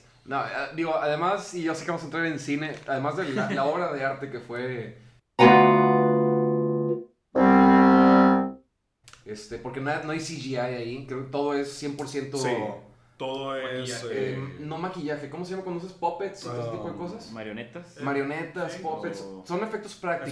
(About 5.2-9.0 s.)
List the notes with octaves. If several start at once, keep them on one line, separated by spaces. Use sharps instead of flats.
D2 B3 F4 B4 F#5 A#5
C2 G3 B3 C4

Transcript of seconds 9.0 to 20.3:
este, porque no, no hay CGI ahí, creo que todo es 100% Sí, todo es... Eh, eh, no maquillaje, ¿cómo se llama cuando usas puppets y todo ese tipo de Ah, cosas? Marionetas. Marionetas, sí, puppets, o- son efectos prácticos.